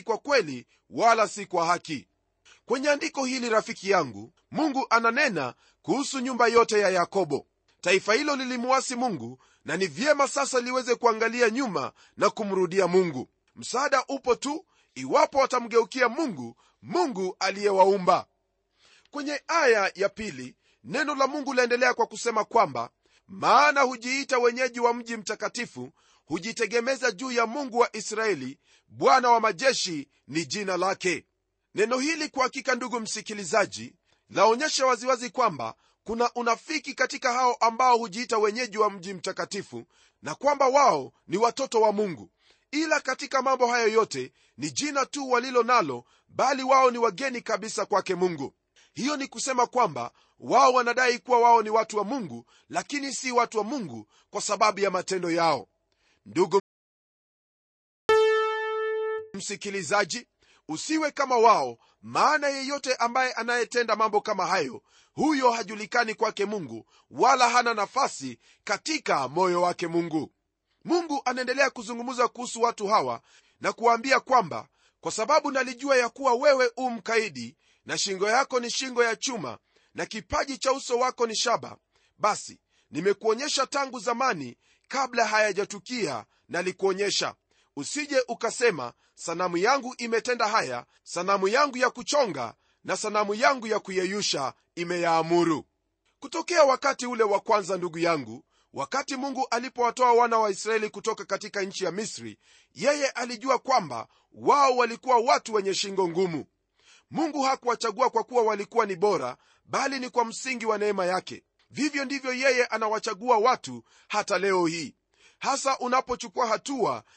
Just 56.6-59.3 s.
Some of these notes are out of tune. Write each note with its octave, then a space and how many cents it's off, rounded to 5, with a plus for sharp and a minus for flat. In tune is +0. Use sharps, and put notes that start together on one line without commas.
A4 -10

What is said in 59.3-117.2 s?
msikilizaji usiwe kama wao maana yeyote ambaye anayetenda mambo kama hayo huyo hajulikani kwake mungu wala hana nafasi katika moyo wake mungu. Mungu anaendelea kuzungumza kuhusu watu hawa na kuwaambia kwamba kwa sababu nalijua ya kuwa wewe u mkaidi na shingo yako ni shingo ya chuma na kipaji cha uso wako ni shaba basi nimekuonyesha tangu zamani kabla hayajatukia nalikuonyesha usije ukasema sanamu yangu imetenda haya sanamu yangu ya kuchonga na sanamu yangu ya kuyeyusha imeyaamuru. Kutokea wakati ule wa kwanza ndugu yangu wakati mungu alipowatoa wana wa israeli kutoka katika nchi ya misri yeye alijua kwamba wao walikuwa watu wenye shingo ngumu. Mungu hakuwachagua kwa kuwa walikuwa ni bora bali ni kwa msingi wa neema yake. Vivyo ndivyo yeye anawachagua watu hata leo hii hasa unapochukua hatua